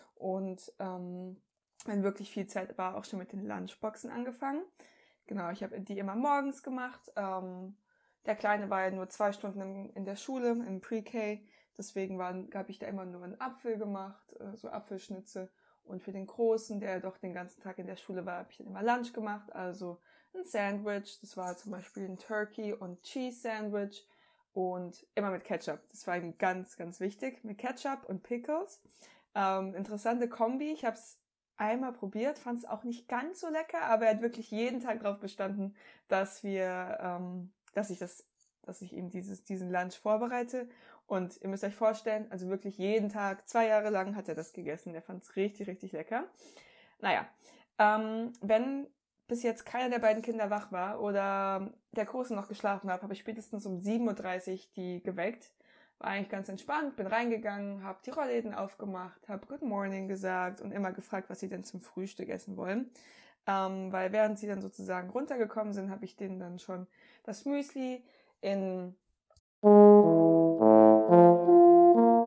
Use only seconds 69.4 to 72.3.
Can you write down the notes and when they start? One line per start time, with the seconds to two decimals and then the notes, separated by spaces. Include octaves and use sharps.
69.64 G#3
70.03 E3
70.59 A2
71.09 F3
71.46 F4
71.95 A#3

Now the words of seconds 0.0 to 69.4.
und ähm, wenn wirklich viel Zeit war, auch schon mit den Lunchboxen angefangen. Genau, ich habe die immer morgens gemacht. Ähm, der Kleine war ja nur zwei Stunden in, in der Schule, im Pre-K. Deswegen habe ich da immer nur einen Apfel gemacht, äh, so Apfelschnitze. Und für den Großen, der doch den ganzen Tag in der Schule war, habe ich dann immer Lunch gemacht. Also ein Sandwich. Das war zum Beispiel ein Turkey und Cheese Sandwich. Und immer mit Ketchup. Das war ihm ganz, ganz wichtig. Mit Ketchup und Pickles. Ähm, interessante Kombi. Ich habe es einmal probiert, fand es auch nicht ganz so lecker, aber er hat wirklich jeden Tag darauf bestanden, dass wir, ähm, dass ich das, dass ich ihm dieses, diesen Lunch vorbereite. Und ihr müsst euch vorstellen, also wirklich jeden Tag, zwei Jahre lang hat er das gegessen. Der fand es richtig, richtig lecker. Naja, ähm, wenn bis jetzt keiner der beiden Kinder wach war oder der Große noch geschlafen hat, habe ich spätestens um 7.30 Uhr die geweckt war eigentlich ganz entspannt, bin reingegangen, habe die Rollläden aufgemacht, habe Good Morning gesagt und immer gefragt, was sie denn zum Frühstück essen wollen. Ähm, weil während sie dann sozusagen runtergekommen sind, habe ich denen dann schon das Müsli in